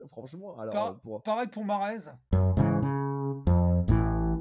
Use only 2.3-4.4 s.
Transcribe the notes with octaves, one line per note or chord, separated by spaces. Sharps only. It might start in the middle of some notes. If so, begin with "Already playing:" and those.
F#2
G#2 C#3 E3
C#3
F2
A1 A2 C3 E3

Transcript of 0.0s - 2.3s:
Franchement. Alors, Par- euh, pour... Pareil pour Marez.